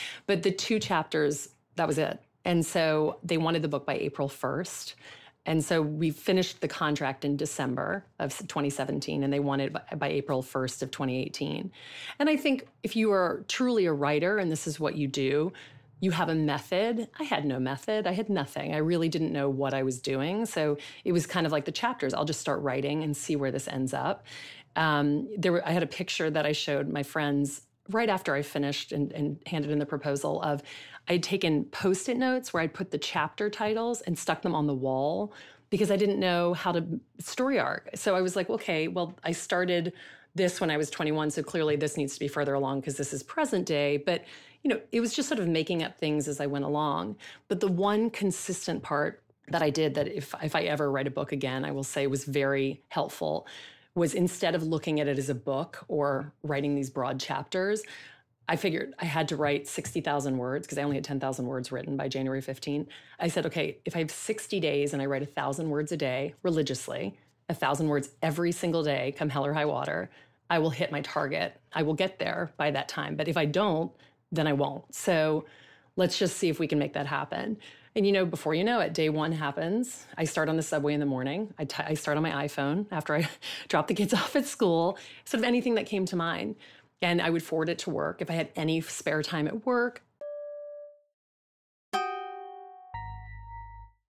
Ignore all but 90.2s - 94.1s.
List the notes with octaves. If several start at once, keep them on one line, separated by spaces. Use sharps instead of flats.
D5
F#4 G4 G5 D#6
G#1 A#5 B6